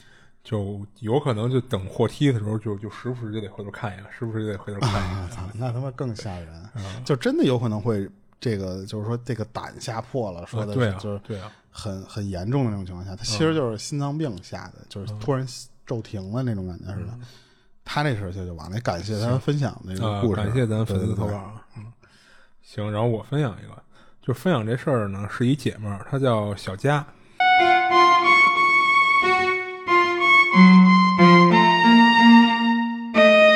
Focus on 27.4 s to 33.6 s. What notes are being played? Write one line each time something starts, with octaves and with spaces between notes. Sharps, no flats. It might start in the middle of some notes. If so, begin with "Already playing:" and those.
Already playing: F#5
F4
F4 C6
C#6
C#6
F#4
F4 C6
C#6
F#3 C6
C6
F3 C6
A3 A#5
A#3
A#3
A3 D#5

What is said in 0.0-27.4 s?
就有可能就等货梯的时候就，就时不时就得回头看一眼，时不时就得回头看一眼。那他妈更吓人，就真的有可能会这个，就是说这个胆吓破了，说的就是对啊很很严重的那种情况下，他其实就是心脏病吓的，就是突然骤停了那种感觉似的。他那事儿就就完了，感谢他分享的这个啊故，事，感谢咱粉丝投稿啊。嗯，行，然后我分享一个，就分享这事儿呢，是一姐们儿，她叫小佳。